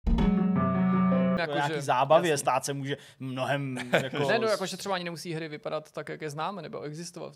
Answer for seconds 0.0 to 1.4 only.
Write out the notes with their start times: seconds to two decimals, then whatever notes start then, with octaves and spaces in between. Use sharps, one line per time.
0.07 A#3
0.18 F#3 G#3
0.37 F#3
0.56 C3
0.75 F#3
0.93 F#3
1.12 C4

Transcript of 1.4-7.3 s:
jako, nějaký že, zábavě, jasný. stát se může mnohem jako... ne, no, jakože třeba ani nemusí hry vypadat tak, jak je známe, nebo existovat v